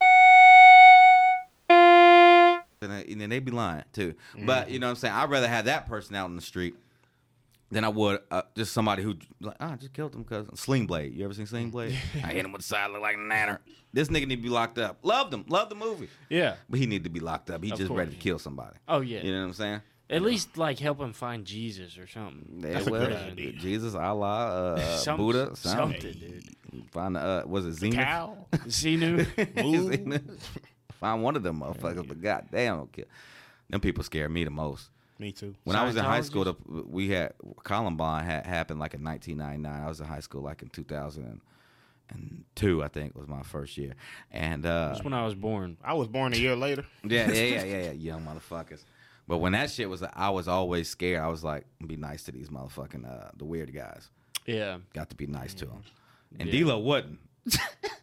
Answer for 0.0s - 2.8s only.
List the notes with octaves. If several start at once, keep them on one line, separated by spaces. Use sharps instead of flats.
F#5
F4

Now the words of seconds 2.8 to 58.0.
and, and then they be lying too. Mm-hmm. But you know what I'm saying? I'd rather have that person out in the street than I would uh, just somebody who like, ah, I just killed him because Sling Blade. You ever seen Sling Blade? I hit him with the side, look like a nanner. This nigga need to be locked up. Loved him, loved the movie, Yeah. but he need to be locked up. He Of just course. ready to kill somebody. Oh yeah. You know what I'm saying? At least like help him find Jesus or something. Yeah, That's a well, good idea. Jesus, Allah, uh, Some- Buddha, something. something, dude. Find uh, was it Zenith? Cow. Xenu. Zenith. Find one of them motherfuckers, but goddamn, kill. Them people scare me the most. Me too. When I was in high school, the, we had Columbine had happened like in 1999. I was in high school like in 2002, I think was my first year. And uh, That's when I was born. I was born a year later. yeah, yeah, yeah, yeah, yeah, young motherfuckers. But when that shit was, I was always scared. I was like, be nice to these motherfucking uh, the weird guys. Yeah. Got to be nice to them. And Yeah. D-Lo wasn't.